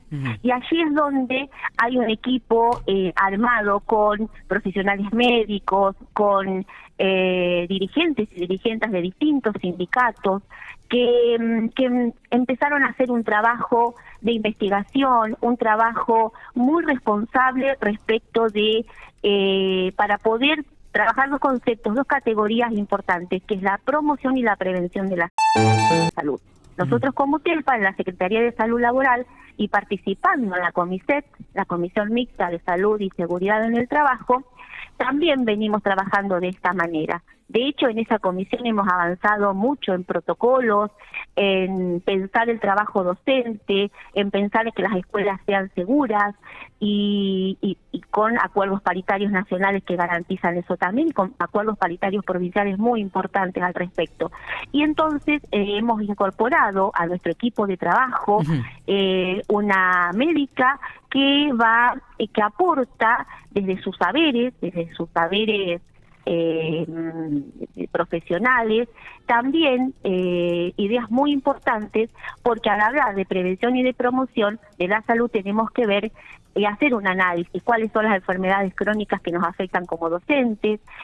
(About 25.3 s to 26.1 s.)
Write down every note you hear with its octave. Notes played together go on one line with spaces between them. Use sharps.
A5
A2 G5
A5
E3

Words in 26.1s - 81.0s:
salud. Nosotros como TELPA, en la Secretaría de Salud Laboral, y participando en la COMISET, la Comisión Mixta de Salud y Seguridad en el Trabajo, también venimos trabajando de esta manera. De hecho, en esa comisión hemos avanzado mucho en protocolos, en pensar el trabajo docente, en pensar en que las escuelas sean seguras y, con acuerdos paritarios nacionales que garantizan eso también y con acuerdos paritarios provinciales muy importantes al respecto. Y entonces eh, hemos incorporado a nuestro equipo de trabajo eh, una médica que va, eh, que aporta desde sus saberes, desde sus saberes eh, profesionales, también eh, ideas muy importantes, porque al hablar de prevención y de promoción de la salud tenemos que ver y hacer un análisis, cuáles son las enfermedades crónicas que nos afectan como docentes,